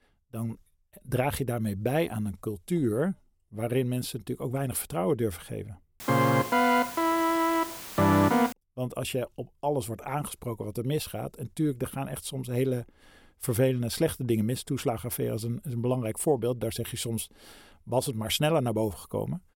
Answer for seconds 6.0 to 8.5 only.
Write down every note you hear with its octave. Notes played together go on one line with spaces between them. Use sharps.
A#2 C#3 C5
B3 B4 F5
E4
G2 E3 D4
A#3 B3